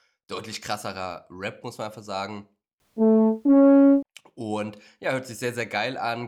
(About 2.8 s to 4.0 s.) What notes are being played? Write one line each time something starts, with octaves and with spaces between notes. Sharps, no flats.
A3
C#4